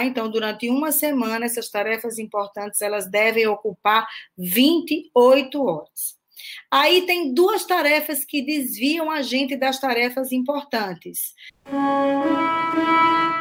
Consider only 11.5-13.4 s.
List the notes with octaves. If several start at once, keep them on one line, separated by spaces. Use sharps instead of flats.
C#4
E4
E4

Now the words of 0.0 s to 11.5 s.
Então durante uma semana essas tarefas importantes elas devem ocupar 28 horas. Aí tem duas tarefas que desviam a gente das tarefas importantes.